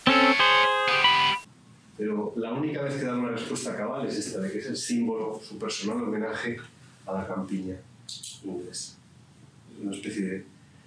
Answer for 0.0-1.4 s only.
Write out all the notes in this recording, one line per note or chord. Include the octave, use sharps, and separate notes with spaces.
C4 C#4 A4 C#5 A5
G#4 C5
B3 G4
B5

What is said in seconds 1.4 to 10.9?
Pero la única vez que da una respuesta cabal es esta, de que es el símbolo, su personal homenaje a la campiña inglesa. Una especie de,